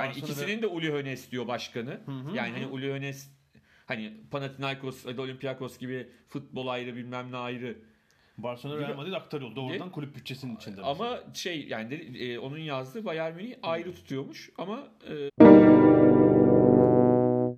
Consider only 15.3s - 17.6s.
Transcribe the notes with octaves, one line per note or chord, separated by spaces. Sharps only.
G1 B2 G3 A#3 D#4